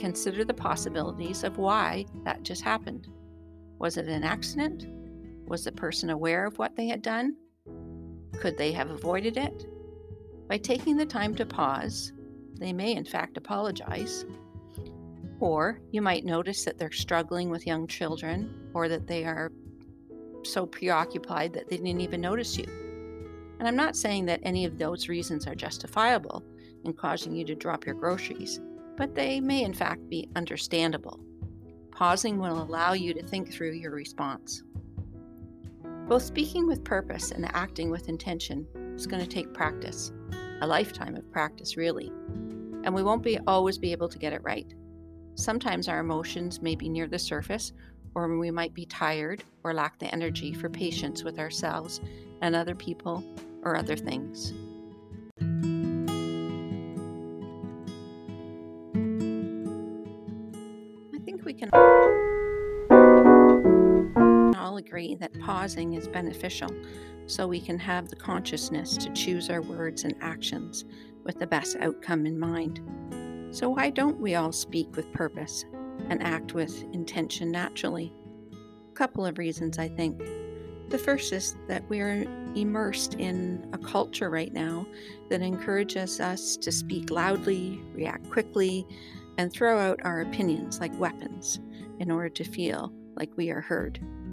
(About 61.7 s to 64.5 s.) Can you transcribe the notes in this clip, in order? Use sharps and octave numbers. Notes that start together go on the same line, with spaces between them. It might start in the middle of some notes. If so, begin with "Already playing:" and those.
F4 A#4 B4 C#5 D5 F5
G#4
B3 D#4 F#4 G4 B4 C5
B3 D4 D#4 F#4 G#4 B4
F#3 A3 E4
A#3 F4